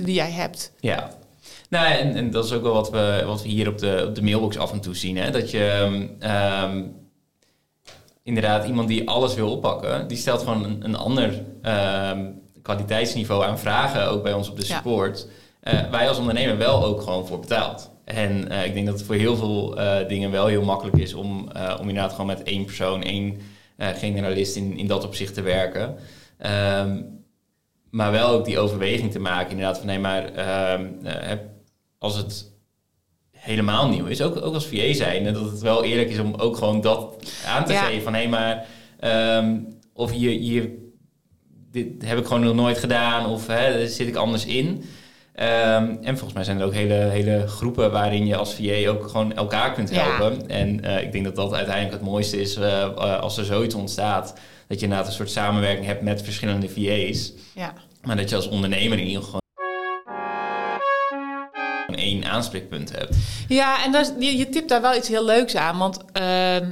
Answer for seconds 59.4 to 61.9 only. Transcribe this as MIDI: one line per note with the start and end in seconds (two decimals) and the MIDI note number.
59.58 59.93 66
59.58 59.93 73
60.08 60.77 32
60.08 60.77 55
60.08 60.77 58
60.08 60.77 72
60.08 60.77 80
60.79 61.09 73
61.11 61.42 61
61.54 61.81 61
61.54 61.81 62
61.54 61.81 68
61.54 61.81 79